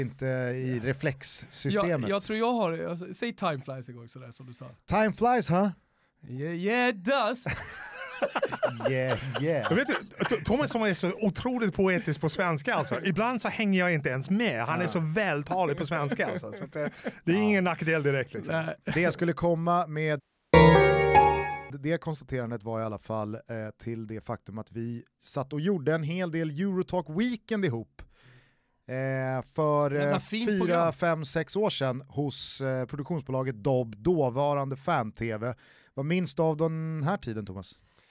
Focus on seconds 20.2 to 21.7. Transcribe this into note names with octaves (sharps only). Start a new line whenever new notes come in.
D2 E3 A#4 B4 C#5
G4 C#7
G#5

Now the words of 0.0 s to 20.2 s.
inte i reflexsystemet. jag, jag tror jag har alltså, säg time flies en gång sådär som du sa. Time flies, huh? Yeah, yeah it does! Yeah, yeah. Vet, du, Thomas som är så otroligt poetisk på svenska alltså. Ibland så hänger jag inte ens med. Han är så vältalig på svenska alltså. Så att, eh, det är ingen nackdel direkt liksom. Det jag skulle komma med